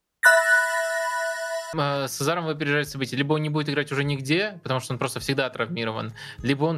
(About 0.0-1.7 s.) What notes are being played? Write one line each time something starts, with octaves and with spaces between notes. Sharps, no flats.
E5 B5 F#6 A6 A#6